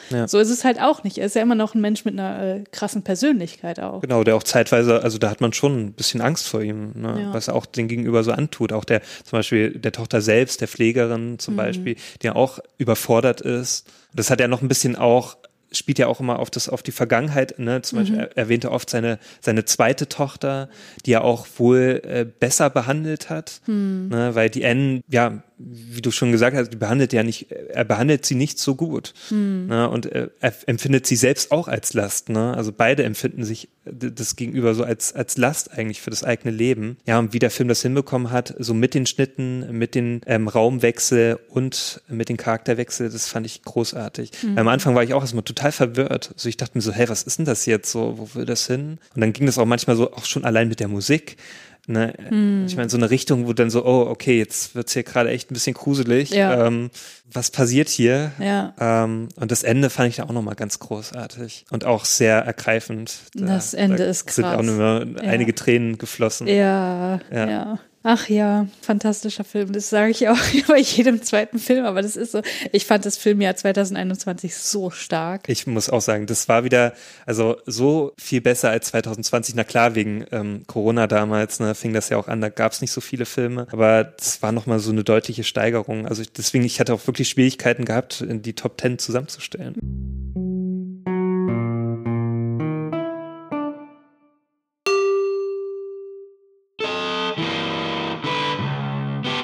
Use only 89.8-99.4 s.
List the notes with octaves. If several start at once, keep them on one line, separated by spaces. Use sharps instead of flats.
C2
F#3
F#3
A#2
A#2
D#3
E4
D4
G4
A4 D#5
E3 A#3
D3 B4
C#2 G2
B3 G4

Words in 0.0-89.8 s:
Ja. So ist es halt auch nicht. Er ist ja immer noch ein Mensch mit einer äh, krassen Persönlichkeit auch. Genau, der auch zeitweise, also da hat man schon ein bisschen Angst vor ihm, ne? ja. was er auch den Gegenüber so antut. Auch der, zum Beispiel der Tochter selbst, der Pflegerin zum mhm. Beispiel, die ja auch überfordert ist. Das hat er noch ein bisschen auch spielt ja auch immer auf das auf die Vergangenheit. Ne? Zum mhm. Beispiel er erwähnte oft seine seine zweite Tochter, die er auch wohl äh, besser behandelt hat, mhm. ne? weil die N ja wie du schon gesagt hast, die behandelt ja nicht, er behandelt sie nicht so gut. Mhm. Ne? Und er, er, empfindet sie selbst auch als Last. Ne? Also beide empfinden sich das gegenüber so als, als Last eigentlich für das eigene Leben. Ja, und wie der Film das hinbekommen hat, so mit den Schnitten, mit den ähm, Raumwechsel und mit den Charakterwechsel, das fand ich großartig. Mhm. Am Anfang war ich auch erstmal total verwirrt. Also ich dachte mir so, hey, was ist denn das jetzt so? Wo will das hin? Und dann ging das auch manchmal so, auch schon allein mit der Musik. Ne? Hm. Ich meine, so eine Richtung, wo dann so, oh, okay, jetzt wird's hier gerade echt ein bisschen gruselig. Ja. Ähm, was passiert hier? Ja. Ähm, und das Ende fand ich da auch nochmal ganz großartig und auch sehr ergreifend. Da, das Ende da ist krass. Sind auch nur ja. einige Tränen geflossen. Ja, ja. ja. Ach ja, fantastischer Film. Das sage ich auch bei jedem zweiten Film, aber das ist so. Ich fand das Filmjahr 2021 so stark. Ich muss auch sagen, das war wieder, also so viel besser als 2020. Na klar, wegen ähm, Corona damals, ne, fing das ja auch an, da gab es nicht so viele Filme, aber das war nochmal so eine deutliche Steigerung. Also deswegen, ich hatte auch wirklich Schwierigkeiten gehabt, in die Top Ten zusammenzustellen.